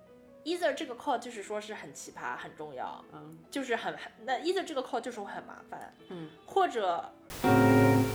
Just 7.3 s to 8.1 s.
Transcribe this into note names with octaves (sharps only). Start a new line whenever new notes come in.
A2 C#3 C4 F#4 A#4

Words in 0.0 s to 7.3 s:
，either 这个 call 就是说是很奇葩、很重要，嗯，就是很很那 either 这个 call 就是会很麻烦，嗯，或者